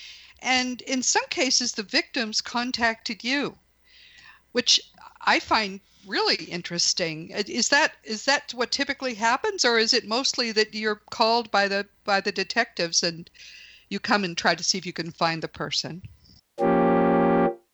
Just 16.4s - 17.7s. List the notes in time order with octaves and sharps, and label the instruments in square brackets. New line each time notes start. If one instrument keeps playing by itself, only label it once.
[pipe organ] F3 A#3 C#4 G4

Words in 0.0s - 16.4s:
and in some cases the victims contacted you, which I find really interesting. Is that is that what typically happens, or is it mostly that you're called by the by the detectives and you come and try to see if you can find the person?